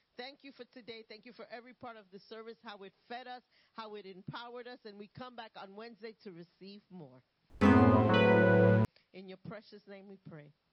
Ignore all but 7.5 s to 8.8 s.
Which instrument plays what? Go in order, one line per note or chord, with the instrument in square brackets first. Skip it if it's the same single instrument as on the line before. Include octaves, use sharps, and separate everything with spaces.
[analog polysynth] F#2 B3 [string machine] A2 [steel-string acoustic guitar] G#3 C4 C5
[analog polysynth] F#3 B4